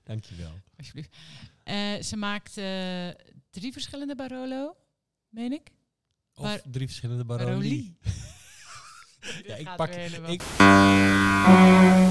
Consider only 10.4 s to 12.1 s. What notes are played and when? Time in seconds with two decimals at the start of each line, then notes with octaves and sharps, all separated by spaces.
10.60 G2
11.45 F#3